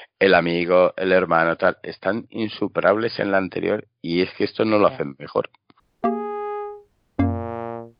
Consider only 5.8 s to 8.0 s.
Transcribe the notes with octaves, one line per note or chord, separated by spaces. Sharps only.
A#3 G4 G#4
F#2 A#2 A#3 F5